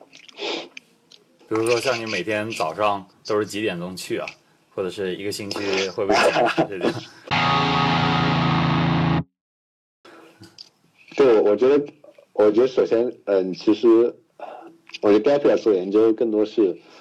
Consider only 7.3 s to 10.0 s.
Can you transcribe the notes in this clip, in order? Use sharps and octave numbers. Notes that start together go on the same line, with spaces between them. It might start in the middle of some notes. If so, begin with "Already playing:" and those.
E2 C#3